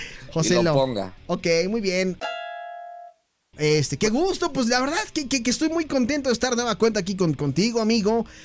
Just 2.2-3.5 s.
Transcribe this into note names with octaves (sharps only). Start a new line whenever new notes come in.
E5 F5 G#5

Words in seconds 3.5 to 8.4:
Este, qué gusto. Pues la verdad que, que- que estoy muy contento de estar de nueva cuenta aquí con, contigo, amigo.